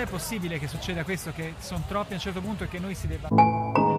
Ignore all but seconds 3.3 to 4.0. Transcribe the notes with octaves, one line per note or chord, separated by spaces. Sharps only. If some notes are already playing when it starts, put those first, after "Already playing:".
Already playing: A1 A2 E3
G#5
D#3 G#3 B3 A#5